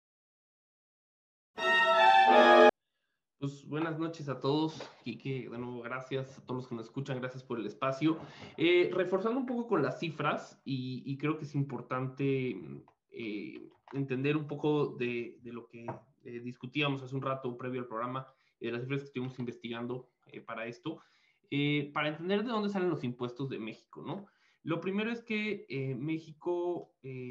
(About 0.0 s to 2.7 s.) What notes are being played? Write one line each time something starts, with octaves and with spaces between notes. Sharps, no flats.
F#4 E5 A#5
G5 A5
B3 F4 A4 D5 D#5 G#5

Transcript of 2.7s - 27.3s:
Pues buenas noches a todos, Quique, de nuevo gracias a todos los que nos escuchan, gracias por el espacio. Eh, reforzando un poco con las cifras, y, creo que es importante eh, entender un poco de, lo que eh, discutíamos hace un rato previo al programa, de las cifras que estuvimos investigando para esto, para entender de dónde salen los impuestos de México, ¿no? Lo primero es que México